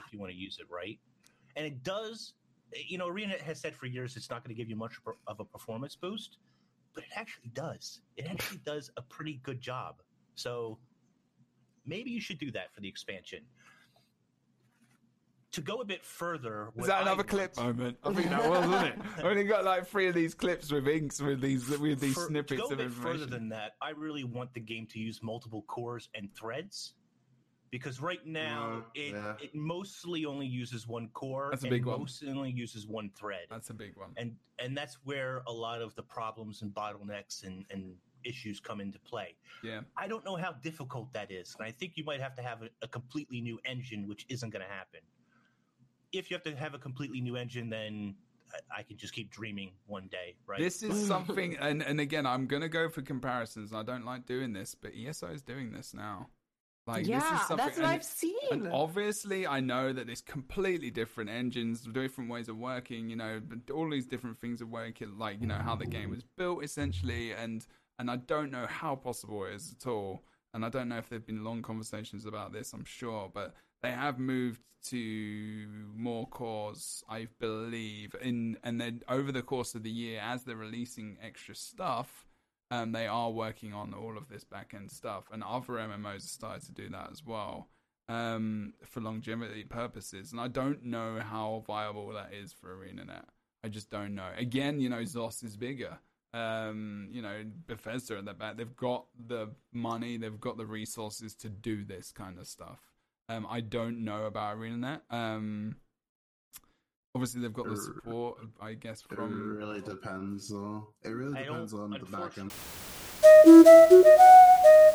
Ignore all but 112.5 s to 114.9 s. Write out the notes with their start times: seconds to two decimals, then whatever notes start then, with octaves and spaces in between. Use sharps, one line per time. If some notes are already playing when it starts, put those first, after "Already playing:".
113.23 D#5
113.45 E4
113.65 E5
113.90 F#4
114.04 D#5
114.18 F#5
114.64 D#5